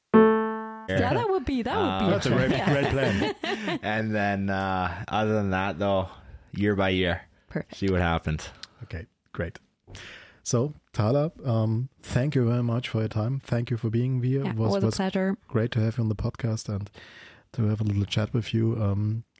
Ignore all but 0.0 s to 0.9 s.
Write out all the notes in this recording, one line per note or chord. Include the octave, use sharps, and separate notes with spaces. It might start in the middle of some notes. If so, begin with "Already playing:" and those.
A3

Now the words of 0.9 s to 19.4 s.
here. Yeah, that would be that would be. A That's a great, Yeah. great plan. and then uh, other than that, though, year by year, Perfect. see what happens. Okay, great. So, Tyler, um, thank you very much for your time. Thank you for being here. Yeah, it was, a pleasure. great to have you on the podcast and to have a little chat with you. Um,